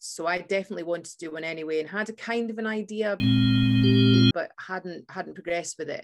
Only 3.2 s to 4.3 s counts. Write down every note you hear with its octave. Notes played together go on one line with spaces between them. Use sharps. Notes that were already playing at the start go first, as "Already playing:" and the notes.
Already playing: A#2 G#3 C4
G4
F4